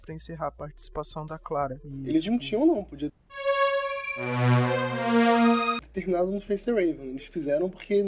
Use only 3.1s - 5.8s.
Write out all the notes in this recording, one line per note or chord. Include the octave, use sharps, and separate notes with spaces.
C#5
D7
B2
C5
A#3
D#6